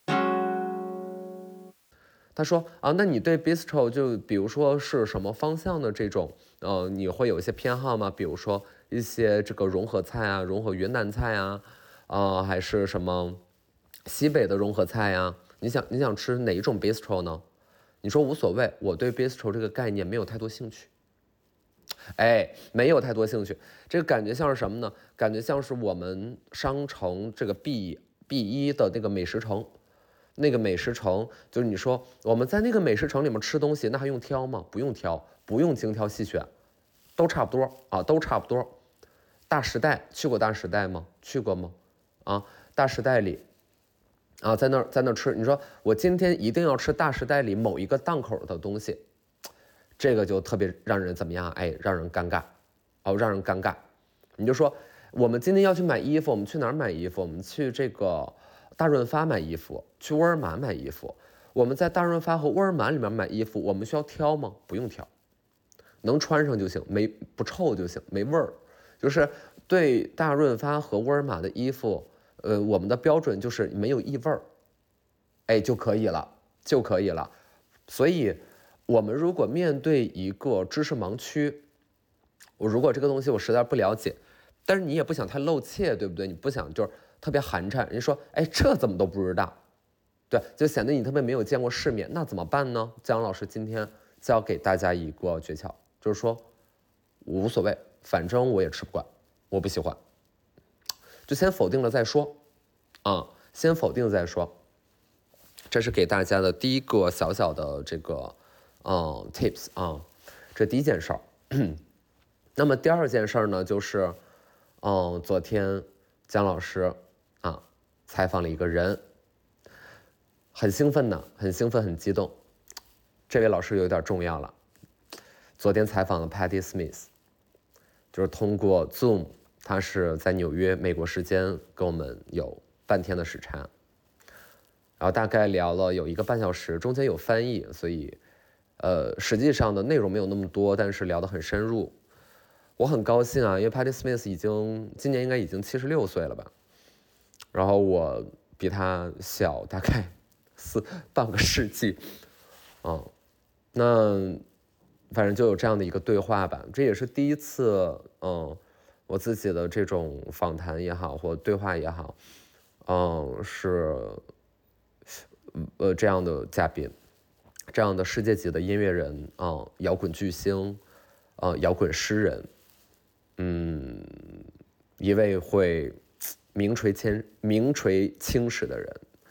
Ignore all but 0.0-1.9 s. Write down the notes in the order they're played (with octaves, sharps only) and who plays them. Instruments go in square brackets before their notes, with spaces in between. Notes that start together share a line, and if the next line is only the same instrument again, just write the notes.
[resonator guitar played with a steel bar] F#3 G#3 C#4 F#4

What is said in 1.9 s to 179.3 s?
他说啊，那你对 bistro 就比如说是什么方向的这种，呃，你会有一些偏好吗？比如说一些这个融合菜啊，融合云南菜啊，啊，还是什么？西北的融合菜呀，你想你想吃哪一种 bistro 呢？你说无所谓，我对 bistro 这个概念没有太多兴趣。哎，没有太多兴趣。这个感觉像是什么呢？感觉像是我们商城这个 B B 一的那个美食城，那个美食城就是你说我们在那个美食城里面吃东西，那还用挑吗？不用挑，不用精挑细选，都差不多啊，都差不多。大时代去过大时代吗？去过吗？啊，大时代里。啊，在那儿在那儿吃，你说我今天一定要吃大时代里某一个档口的东西，这个就特别让人怎么样？哎，让人尴尬，哦，让人尴尬。你就说我们今天要去买衣服，我们去哪儿买衣服？我们去这个大润发买衣服，去沃尔玛买衣服。我们在大润发和沃尔玛里面买衣服，我们需要挑吗？不用挑，能穿上就行，没不臭就行，没味儿。就是对大润发和沃尔玛的衣服。呃，我们的标准就是没有异味儿，哎就可以了，就可以了。所以，我们如果面对一个知识盲区，我如果这个东西我实在不了解，但是你也不想太露怯，对不对？你不想就是特别寒碜，人家说，哎，这怎么都不知道？对，就显得你特别没有见过世面。那怎么办呢？姜老师今天教给大家一个诀窍，就是说，无所谓，反正我也吃不惯，我不喜欢。就先否定了再说，啊，先否定再说，这是给大家的第一个小小的这个，嗯，tips 啊，这第一件事儿。那么第二件事儿呢，就是，嗯，昨天姜老师啊采访了一个人，很兴奋呢，很兴奋，很激动。这位老师有点重要了，昨天采访了 Patty Smith，就是通过 Zoom。他是在纽约，美国时间跟我们有半天的时差，然后大概聊了有一个半小时，中间有翻译，所以，呃，实际上的内容没有那么多，但是聊得很深入。我很高兴啊，因为 Patty Smith 已经今年应该已经七十六岁了吧，然后我比他小大概四半个世纪，嗯，那反正就有这样的一个对话吧，这也是第一次，嗯。我自己的这种访谈也好，或对话也好，嗯，是，呃，这样的嘉宾，这样的世界级的音乐人啊，摇滚巨星，啊，摇滚诗人，嗯，一位会名垂千名垂青史的人